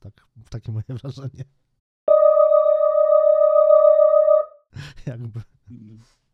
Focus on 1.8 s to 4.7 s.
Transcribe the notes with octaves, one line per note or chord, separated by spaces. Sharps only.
D5 D#5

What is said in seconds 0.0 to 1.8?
Tak, takie moje wrażenie.